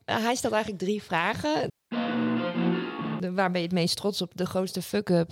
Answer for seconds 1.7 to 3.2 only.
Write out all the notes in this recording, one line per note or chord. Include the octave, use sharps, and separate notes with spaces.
G#3 A#3 B4 D#5 F5
B2 A#3 D#4 B4
F4 C5
F3 A#3 B3 E4 F#4
F4 G#4
A2 D#3 A3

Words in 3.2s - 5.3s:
De- waar ben je het meest trots op? De grootste fuck-up.